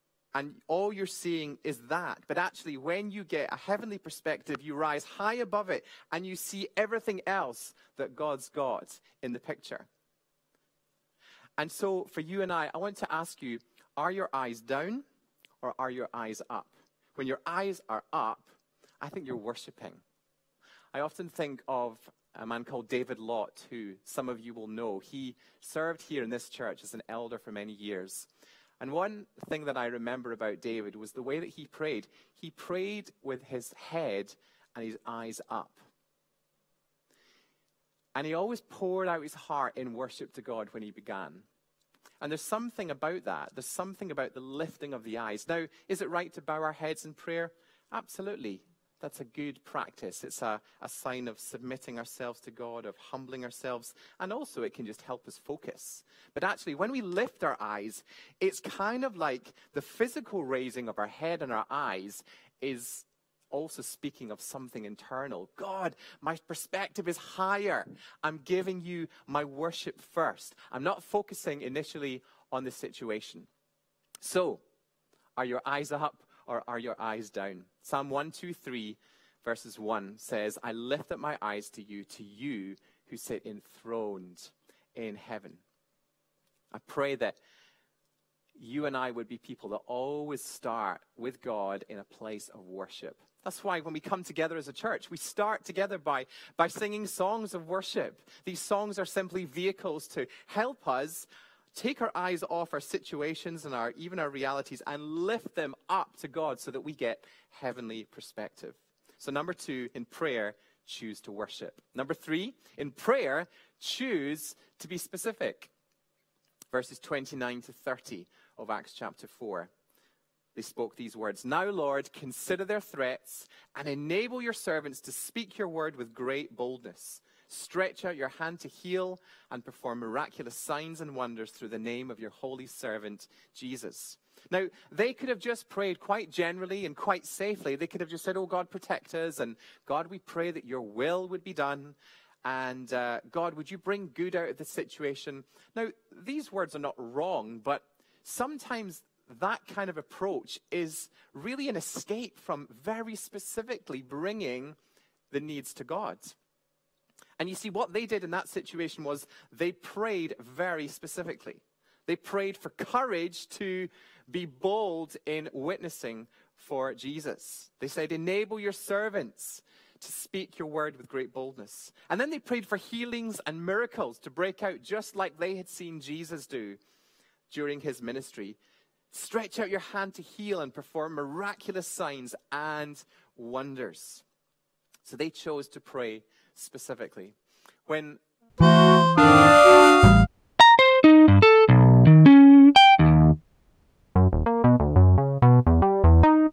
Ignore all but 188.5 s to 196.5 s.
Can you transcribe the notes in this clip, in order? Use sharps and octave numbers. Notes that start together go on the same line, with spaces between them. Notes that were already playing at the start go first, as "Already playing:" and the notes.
E3 A3 F#4 C5
F2 G#2 D#3 D4 F5 D#6
F#4
A1 G3
A#5
C5
D#4
G2
A4
B1
D#3
C#4
G5
D#2
F#2
D#1
A#3
B2
D2
F#2
C#3
B2
E2
G3
E2
D#4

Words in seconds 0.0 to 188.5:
and all you're seeing is that. But actually, when you get a heavenly perspective, you rise high above it and you see everything else that God's got in the picture. And so, for you and I, I want to ask you are your eyes down or are your eyes up? When your eyes are up, I think you're worshiping. I often think of a man called David Lott, who some of you will know. He served here in this church as an elder for many years. And one thing that I remember about David was the way that he prayed. He prayed with his head and his eyes up. And he always poured out his heart in worship to God when he began. And there's something about that. There's something about the lifting of the eyes. Now, is it right to bow our heads in prayer? Absolutely. That's a good practice. It's a, a sign of submitting ourselves to God, of humbling ourselves, and also it can just help us focus. But actually, when we lift our eyes, it's kind of like the physical raising of our head and our eyes is also speaking of something internal. God, my perspective is higher. I'm giving you my worship first. I'm not focusing initially on the situation. So, are your eyes up or are your eyes down? Psalm 123, verses 1 says, I lift up my eyes to you, to you who sit enthroned in heaven. I pray that you and I would be people that always start with God in a place of worship. That's why when we come together as a church, we start together by, by singing songs of worship. These songs are simply vehicles to help us take our eyes off our situations and our, even our realities and lift them up to God so that we get heavenly perspective. So, number two, in prayer, choose to worship. Number three, in prayer, choose to be specific. Verses 29 to 30 of Acts chapter 4. They spoke these words Now, Lord, consider their threats and enable your servants to speak your word with great boldness. Stretch out your hand to heal and perform miraculous signs and wonders through the name of your holy servant, Jesus. Now, they could have just prayed quite generally and quite safely. They could have just said, Oh, God, protect us. And God, we pray that your will would be done. And uh, God, would you bring good out of the situation? Now, these words are not wrong, but sometimes that kind of approach is really an escape from very specifically bringing the needs to God. And you see, what they did in that situation was they prayed very specifically. They prayed for courage to be bold in witnessing for Jesus. They said, Enable your servants to speak your word with great boldness. And then they prayed for healings and miracles to break out just like they had seen Jesus do during his ministry. Stretch out your hand to heal and perform miraculous signs and wonders. So they chose to pray specifically. When